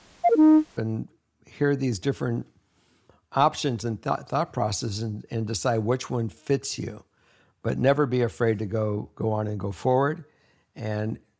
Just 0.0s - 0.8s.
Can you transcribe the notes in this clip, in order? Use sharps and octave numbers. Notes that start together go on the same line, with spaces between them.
F5
A#4
D#4